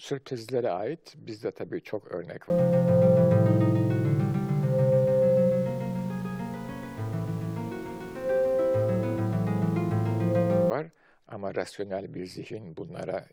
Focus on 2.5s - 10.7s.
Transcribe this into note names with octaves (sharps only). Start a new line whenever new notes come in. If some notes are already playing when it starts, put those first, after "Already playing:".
Already playing: F3 G#3 D#4
C3
C3
A2
G3
E3
A2
D#4
D#4
D#4
F#4
D3
G3
G3
D3
C3
C3
C3
C3
F#3
F#3
F#3
A#3
A#3
A#3
G#4
G#4
A#3
B4
C#4
B4
A2
E3
E3
E3
A#3
F#4
A#3
F#4
C4
G4
C4
E4
A2
F#3
B3
A2
E3
G#3
E3
F4
A2
A#3
F3
F3
G3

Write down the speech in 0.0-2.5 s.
sürprizlere ait bizde tabii çok örnek